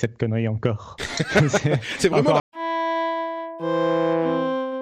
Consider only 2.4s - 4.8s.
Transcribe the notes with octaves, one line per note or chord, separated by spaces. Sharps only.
E4
E3 C5
C4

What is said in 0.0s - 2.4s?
cette connerie encore? C'est vraiment